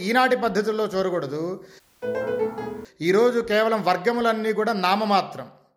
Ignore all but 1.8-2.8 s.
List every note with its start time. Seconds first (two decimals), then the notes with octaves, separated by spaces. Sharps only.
2.02 A2 B4
2.15 C5
2.21 B1
2.27 B4
2.39 D2 A4
2.58 E1 G#4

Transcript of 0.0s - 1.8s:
ఈనాటి పద్ధతుల్లో చూడకూడదు.